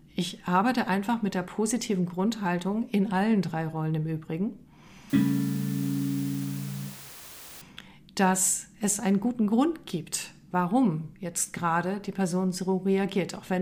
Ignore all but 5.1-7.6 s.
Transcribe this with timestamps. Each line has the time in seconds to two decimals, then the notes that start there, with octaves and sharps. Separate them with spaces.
5.13 C#3 G3 A3 C#4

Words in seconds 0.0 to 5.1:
ich arbeite einfach mit der positiven Grundhaltung in allen drei Rollen im Übrigen,